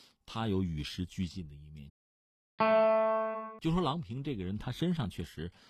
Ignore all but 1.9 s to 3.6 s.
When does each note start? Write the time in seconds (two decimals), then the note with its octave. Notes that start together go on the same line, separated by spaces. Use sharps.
2.60 A3